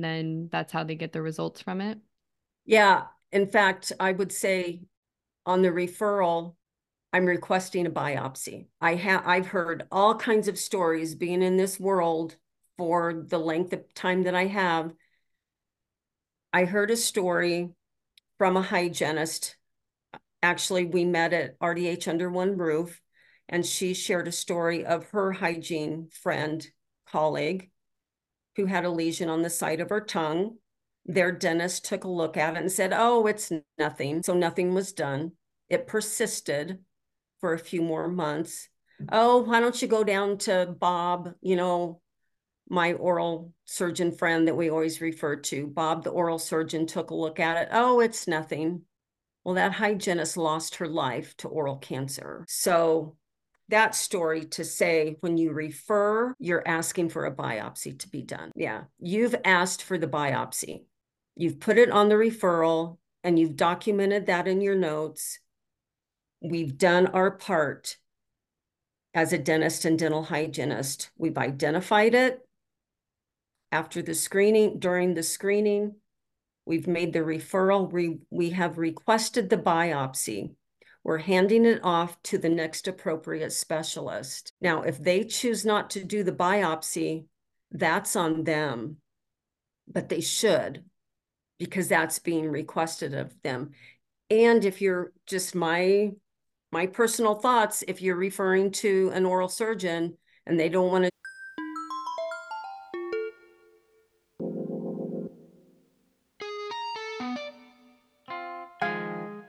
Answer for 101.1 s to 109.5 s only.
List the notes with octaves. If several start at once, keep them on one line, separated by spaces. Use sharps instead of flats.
G6
D#4
E6
C6
B5
E5
F6
A5
G5
F4
A4
E3 F#3 G#3 A#3 C4
G#4
A#5
A4
B3
D5
C4 F4
D#3 F3 G#3 F5 G#5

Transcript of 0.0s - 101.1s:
then that's how they get the results from it? Yeah. In fact, I would say on the referral, I'm requesting a biopsy. I have I've heard all kinds of stories being in this world for the length of time that I have. I heard a story from a hygienist. Actually, we met at RDH under one roof, and she shared a story of her hygiene friend, colleague, who had a lesion on the side of her tongue. Their dentist took a look at it and said, Oh, it's nothing. So nothing was done. It persisted for a few more months. Oh, why don't you go down to Bob, you know, my oral surgeon friend that we always refer to, Bob, the oral surgeon, took a look at it. Oh, it's nothing. Well, that hygienist lost her life to oral cancer. So that story to say when you refer, you're asking for a biopsy to be done. Yeah, you've asked for the biopsy. You've put it on the referral and you've documented that in your notes. We've done our part as a dentist and dental hygienist. We've identified it after the screening, during the screening. We've made the referral. We, we have requested the biopsy. We're handing it off to the next appropriate specialist. Now, if they choose not to do the biopsy, that's on them, but they should because that's being requested of them. And if you're just my my personal thoughts, if you're referring to an oral surgeon and they don't want to